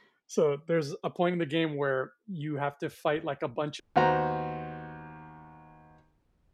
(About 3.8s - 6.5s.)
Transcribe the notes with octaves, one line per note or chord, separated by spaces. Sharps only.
D#2 B3 F#4 C5 A#5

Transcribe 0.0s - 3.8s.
So there's a point in the game where you have to fight like a bunch